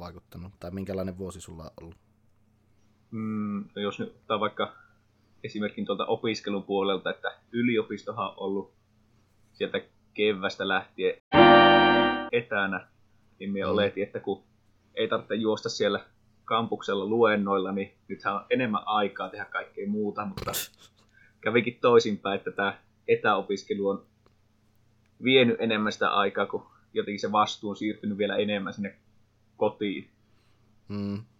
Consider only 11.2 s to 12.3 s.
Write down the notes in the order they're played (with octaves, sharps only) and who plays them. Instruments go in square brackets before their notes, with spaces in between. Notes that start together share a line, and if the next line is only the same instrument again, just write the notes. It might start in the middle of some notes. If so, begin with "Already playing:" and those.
[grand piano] G#1 F4 [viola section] B3 D5 A#5 [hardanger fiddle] G5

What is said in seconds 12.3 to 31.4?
etänä, niin me mm. oletin, että kun ei tarvitse juosta siellä kampuksella luennoilla, niin nythän on enemmän aikaa tehdä kaikkea muuta, mutta kävikin toisinpäin, että tämä etäopiskelu on vienyt enemmän sitä aikaa, kun jotenkin se vastuu on siirtynyt vielä enemmän sinne kotiin. Mm.